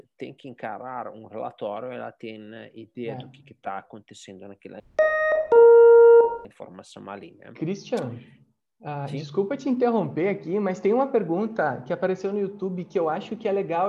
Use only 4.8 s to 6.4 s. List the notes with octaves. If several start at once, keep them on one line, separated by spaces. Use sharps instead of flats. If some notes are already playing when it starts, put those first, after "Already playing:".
D#5
A#4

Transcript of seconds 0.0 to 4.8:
tem que encarar um relatório, ela tem ideia é. do que está acontecendo naquela